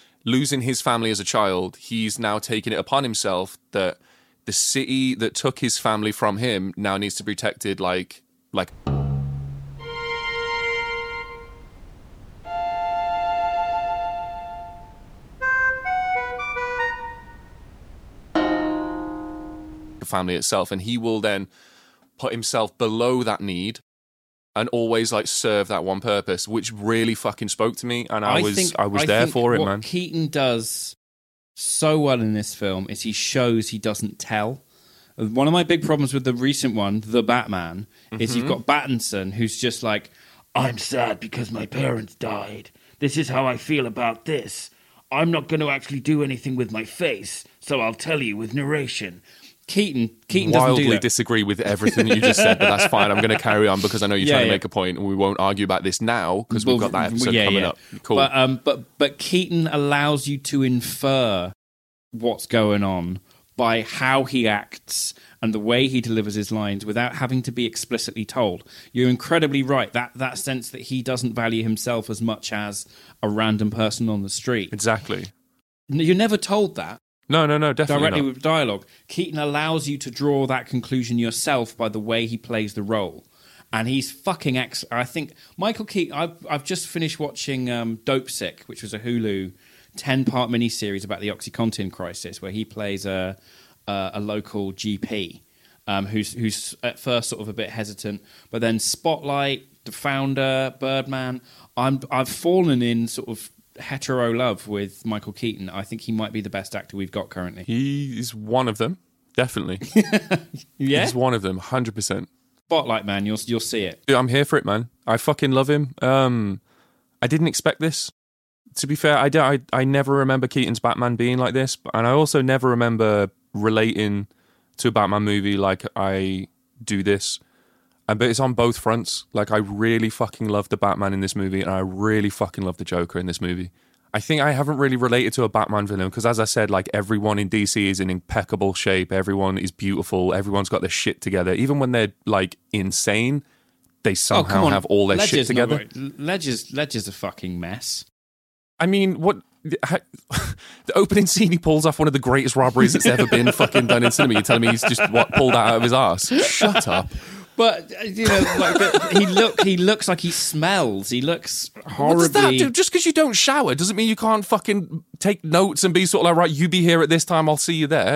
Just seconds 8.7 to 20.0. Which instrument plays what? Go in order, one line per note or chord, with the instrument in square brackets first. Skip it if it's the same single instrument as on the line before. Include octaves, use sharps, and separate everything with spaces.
[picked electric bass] C#2
[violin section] A#4 C6
[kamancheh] F5 A5
[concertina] C5
F#5
B4
D6
B4
A#5
[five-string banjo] F3 G#3 F#4 [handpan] D#4